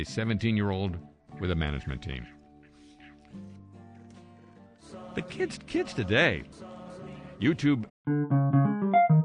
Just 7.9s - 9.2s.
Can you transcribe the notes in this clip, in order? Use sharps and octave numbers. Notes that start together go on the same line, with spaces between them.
D3
C#3
C#3
G#3
G3
F5
D#3